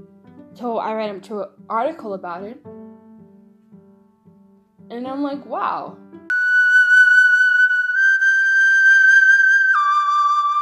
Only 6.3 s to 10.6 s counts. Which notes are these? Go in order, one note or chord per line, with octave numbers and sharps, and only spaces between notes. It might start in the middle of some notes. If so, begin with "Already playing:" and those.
Already playing: F#6
F#6
G6
G6
D6